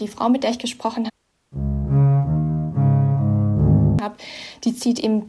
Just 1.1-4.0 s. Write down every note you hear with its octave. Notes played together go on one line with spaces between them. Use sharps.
C#2
C#3
D#2
G#2 C#3
G#2
G#1 D2